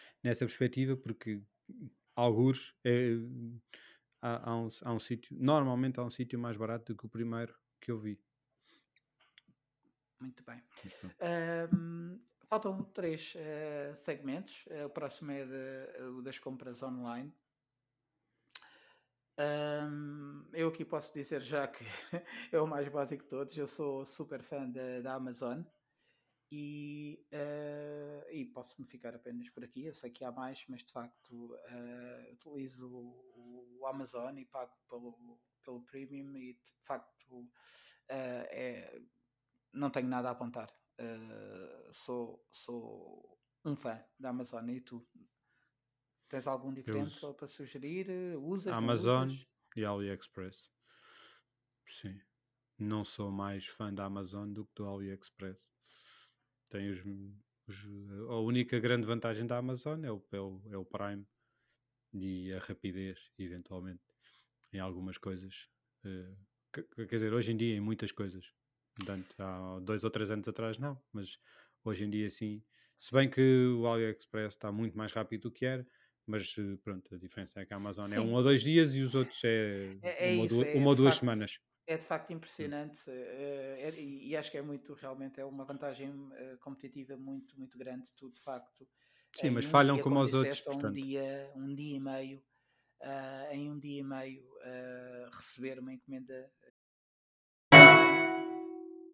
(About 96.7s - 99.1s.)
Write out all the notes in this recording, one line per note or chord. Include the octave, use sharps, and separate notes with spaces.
E4 F#4 F#5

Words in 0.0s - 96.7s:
nessa perspectiva porque alguns é, há, há, um, há um sítio, normalmente há um sítio mais barato do que o primeiro que eu vi. Muito bem. Um, faltam três uh, segmentos. Uh, o próximo é de, uh, das compras online. Um, eu aqui posso dizer já que é o mais básico de todos. Eu sou super fã da, da Amazon e, uh, e posso-me ficar apenas por aqui. Eu sei que há mais, mas de facto uh, utilizo o, Amazon e pago pelo, pelo Premium e de facto uh, é, não tenho nada a apontar. sou, sou um fã da Amazon e tu Tens algum diferente só para sugerir? Usas? Amazon e AliExpress. Sim. Não sou mais fã da Amazon do que do AliExpress. Tem os, os, a única grande vantagem da Amazon é o, é o, é o Prime e a rapidez, eventualmente, em algumas coisas. Uh, quer dizer, hoje em dia, em muitas coisas. Portanto, há dois ou três anos atrás, não, mas hoje em dia, sim. Se bem que o AliExpress está muito mais rápido do que era, mas eh, pronto, a diferença é que a Amazon é Sim. é um ou dois dias e os outros é, é, é uma, isso, ou, duas, é uma ou duas facto, semanas. É de facto impressionante uh, e acho que é muito, realmente, é uma vantagem uh, competitiva muito, muito grande. Tu, de facto, Sim, mas um falham dia, como os outros. Um, dia, um dia e meio, uh, em um dia e meio, receber uma encomenda